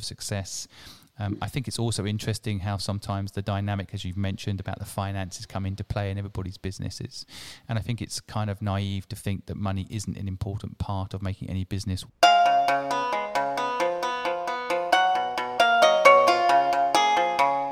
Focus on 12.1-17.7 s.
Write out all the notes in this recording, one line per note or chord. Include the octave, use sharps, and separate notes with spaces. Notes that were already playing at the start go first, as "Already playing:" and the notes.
G#3 F5
C#3
C#3
B3
G#3
C#3
B3
F3
B3
F3
B3
F3
F#3 F#5
B2
B2
A#3 F5
F#3 D#5
B2 C#5
F3 F4
C#3
C#3
A#3 G#4
F3
C#3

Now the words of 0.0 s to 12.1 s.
success. Um, I think it's also interesting how sometimes the dynamic, as you've mentioned, about the finances come into play in everybody's businesses. And I think it's kind of naive to think that money isn't an important part of making any business